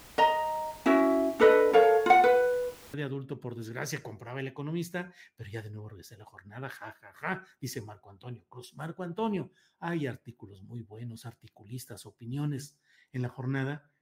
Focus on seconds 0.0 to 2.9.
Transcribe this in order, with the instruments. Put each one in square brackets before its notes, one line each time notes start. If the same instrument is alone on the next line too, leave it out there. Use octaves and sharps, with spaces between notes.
[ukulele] D#5 A#5
C#4 E4 F#4 E5
D4 A4 B4 D#5
A4 A#4 C#5 F5
F4 F#5
B4